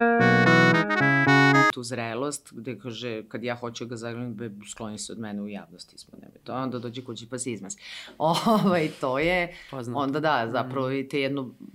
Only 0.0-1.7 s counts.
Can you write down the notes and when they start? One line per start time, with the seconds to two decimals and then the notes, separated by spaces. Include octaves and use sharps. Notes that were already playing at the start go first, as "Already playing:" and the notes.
Already playing: A#3
0.20 B1 F#4
0.46 E3 F#4
0.74 G#3 D#4
0.89 D#4
0.96 F#4
1.00 C#3 E4
1.27 C#3 F#4
1.54 D#4 G#4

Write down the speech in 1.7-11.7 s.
tu zrelost, gde kaže, kad ja hoću ga zagledam, be, skloni se od mene u javnosti smo, nebe to, onda dođe kući pa se izmasi. Ovaj, to je, Poznato. onda da, zapravo mm. vidite jednu